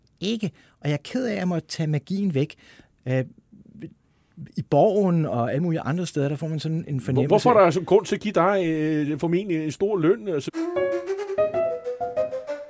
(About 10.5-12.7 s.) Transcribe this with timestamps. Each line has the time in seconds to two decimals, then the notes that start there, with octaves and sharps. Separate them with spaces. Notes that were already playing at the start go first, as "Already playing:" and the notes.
10.54 E4
10.65 F4
10.76 F#4 C#5
10.92 F4
11.07 G4
11.18 G#4
11.28 G4
11.38 G#4 D#5
11.54 F#4 E5
11.65 C5
11.69 B4
11.85 B4
12.00 B4 F5
12.17 C5 D#5
12.31 C5
12.48 D5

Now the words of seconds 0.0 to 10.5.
ikke. Og jeg er ked af, at jeg må tage magien væk. Øh, I borgen og alle mulige andre steder, der får man sådan en fornemmelse. Hvorfor er der altså grund til at give dig øh, formentlig en stor løn, altså